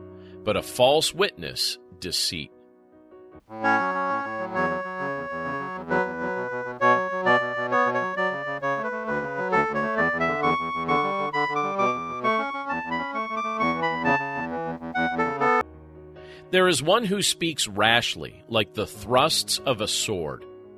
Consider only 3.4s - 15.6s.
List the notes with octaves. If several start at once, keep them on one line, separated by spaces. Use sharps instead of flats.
A2
C#4 C#5
F#3
C#4
A2
A2
F#3
E2 C#5
F#3
F#3
C#3
E2
E2
C#3
F#3
E2
F#3 B4
E2
F#3
B2
B2
B2
B2 C#5
F#3
F#3
B2 D5
B2
B2
B3 C#5
B2
C#5
F#3
F#3 D5
C#3
C#3
C#3 C#5
A3
B4
A3
D2 B4
C#3
F#3
D2 A4
D2
C#5
A3
E2 D5
E2
E5
D3
E2 C#6
E2
E2
D3 C#6
G3
D3
D3 B5
D3
D6
G3
B2 D6
E2
B2
A3 C#6
C#4
C#4
E2 A5
E2
B5
C#4
A3 C#6
A3
D6
A3
E2 C#6
E3
B5
E2
C#3 A5
C#3
E2
E3
E2
E2
E2 F#5
E2
A4
C#3
B3 A4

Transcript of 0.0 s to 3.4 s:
but a false witness deceit.